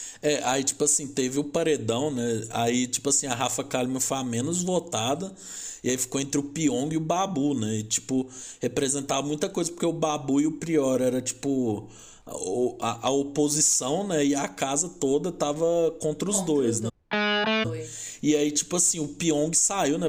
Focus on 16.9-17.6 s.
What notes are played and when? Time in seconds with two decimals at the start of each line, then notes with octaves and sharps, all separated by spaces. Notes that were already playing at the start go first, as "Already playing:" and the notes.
17.13 G#3
17.47 A3